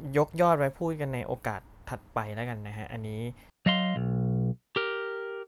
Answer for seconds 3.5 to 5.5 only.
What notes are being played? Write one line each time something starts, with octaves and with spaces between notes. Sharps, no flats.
F#3 D#5 F5 C6
B1
G4 A#4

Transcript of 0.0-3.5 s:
ยกยอดไว้พูดกันในโอกาสถัดไปแล้วกันนะฮะอันนี้